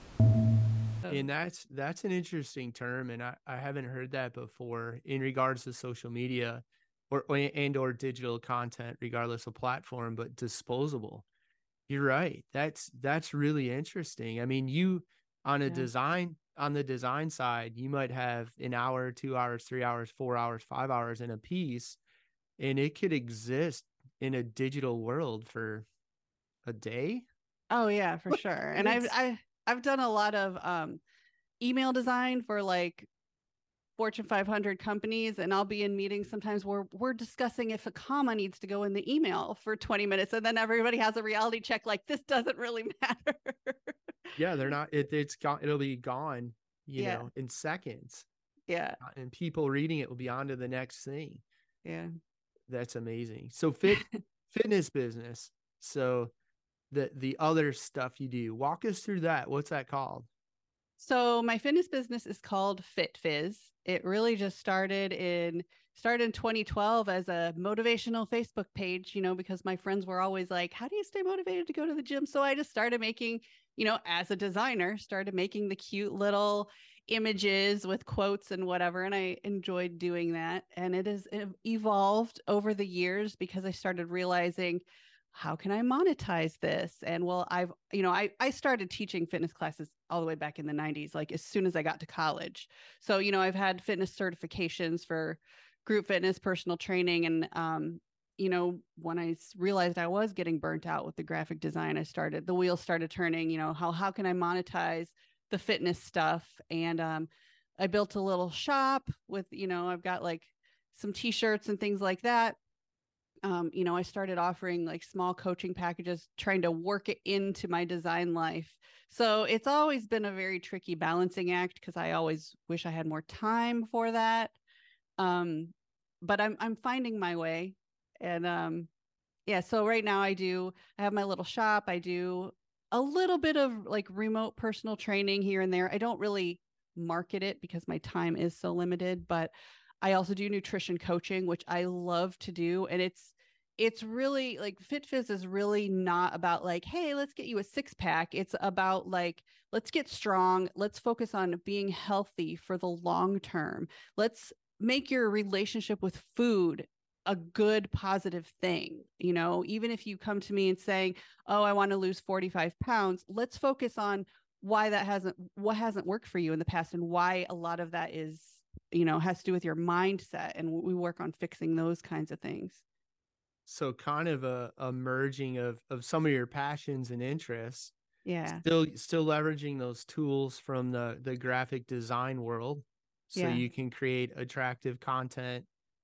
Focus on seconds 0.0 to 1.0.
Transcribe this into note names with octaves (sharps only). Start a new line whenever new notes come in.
A2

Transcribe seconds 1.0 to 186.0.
and that's that's an interesting term and I, I haven't heard that before in regards to social media or and or digital content regardless of platform but disposable you're right that's that's really interesting i mean you on a yeah. design on the design side you might have an hour two hours three hours four hours five hours in a piece and it could exist in a digital world for a day oh yeah for sure and i've I, i've done a lot of um email design for like Fortune 500 companies, and I'll be in meetings sometimes where we're discussing if a comma needs to go in the email for 20 minutes, and then everybody has a reality check like this doesn't really matter. Yeah, they're not. It, it's gone. It'll be gone. you Yeah. know, in seconds. Yeah. Uh, And people reading it will be on to the next thing. Yeah. That's amazing. So fit fitness business. So the the other stuff you do. Walk us through that. What's that called? So my fitness business is called Fit Fizz. It really just started in started in 2012 as a motivational Facebook page, you know, because my friends were always like, "How do you stay motivated to go to the gym?" So I just started making, you know, as a designer, started making the cute little images with quotes and whatever and I enjoyed doing that and it has evolved over the years because I started realizing how can I monetize this? And well, I've, you know, I, I started teaching fitness classes all the way back in the 90s, like as soon as I got to college. So, you know, I've had fitness certifications for group fitness, personal training. And, um, you know, when I realized I was getting burnt out with the graphic design, I started, the wheels started turning, you know, how, how can I monetize the fitness stuff? And, um, I built a little shop with, you know, I've got like some t-shirts and things like that um, you know, I started offering like small coaching packages, trying to work it into my design life. So it's always been a very tricky balancing act because I always wish I had more time for that. Um, but I'm I'm finding my way, and um, yeah. So right now I do I have my little shop. I do a little bit of like remote personal training here and there. I don't really market it because my time is so limited, but I also do nutrition coaching, which I love to do. And it's it's really like FitFizz is really not about like, hey, let's get you a six pack. It's about like, let's get strong. Let's focus on being healthy for the long term. Let's make your relationship with food a good positive thing you know even if you come to me and saying oh i want to lose 45 pounds let's focus on why that hasn't what hasn't worked for you in the past and why a lot of that is you know has to do with your mindset and we work on fixing those kinds of things So kind of a, a merging of of some of your passions and interests. yeah Still still leveraging those tools from the the graphic design world. So Yeah. you can create attractive content,